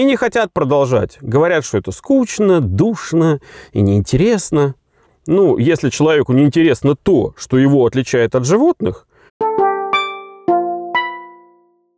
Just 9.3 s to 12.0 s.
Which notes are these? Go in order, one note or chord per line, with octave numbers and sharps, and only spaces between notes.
A4
G4
D6
F4
B5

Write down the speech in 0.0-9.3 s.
не хотят продолжать. Говорят, что это скучно, душно и неинтересно. Ну, если человеку неинтересно то, что его отличает от животных,